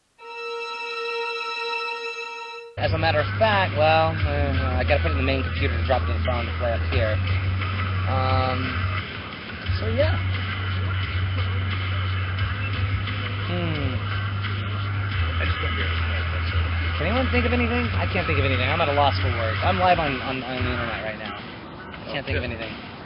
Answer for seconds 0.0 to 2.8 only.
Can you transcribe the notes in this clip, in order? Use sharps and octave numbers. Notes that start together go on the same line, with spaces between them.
A#4 E6